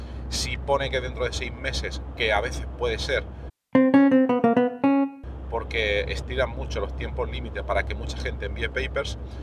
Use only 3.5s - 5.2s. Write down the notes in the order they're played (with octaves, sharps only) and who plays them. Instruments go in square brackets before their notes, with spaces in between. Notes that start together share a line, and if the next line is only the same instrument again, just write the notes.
[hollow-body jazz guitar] C4
C#4
C4
B3
A#3
B3
C#4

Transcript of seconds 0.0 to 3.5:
Si pone que dentro de seis meses, que a veces puede ser